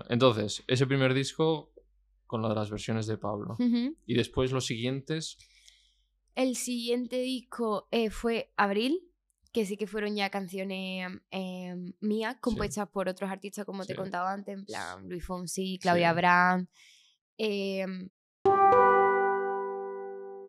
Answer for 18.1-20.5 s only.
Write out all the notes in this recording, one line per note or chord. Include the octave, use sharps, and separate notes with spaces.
G4
B4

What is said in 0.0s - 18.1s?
Entonces, ese primer disco con lo de las versiones de Pablo. Y después los siguientes. El siguiente disco eh, fue Abril, que sí que fueron ya canciones eh, mías, compuestas por otros artistas, como te Sí. contaba antes, en plan Luis Fonsi, Claudia Sí. Brand, eh,